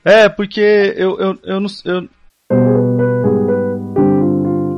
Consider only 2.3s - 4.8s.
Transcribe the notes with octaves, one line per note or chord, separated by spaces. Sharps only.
B2 G3 B3 C5
G#4
B4
B4
G#2 G3 B3 G#4
B4
G2 D3 G3 C4 G4
F4
F4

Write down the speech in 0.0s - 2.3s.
É, porque eu, eu, eu, não- eu-